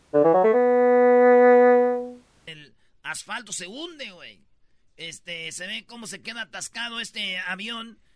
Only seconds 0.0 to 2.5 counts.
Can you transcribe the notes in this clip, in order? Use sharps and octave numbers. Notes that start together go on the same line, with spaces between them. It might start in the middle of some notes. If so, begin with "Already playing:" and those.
D3
E3
F#3
A3
B3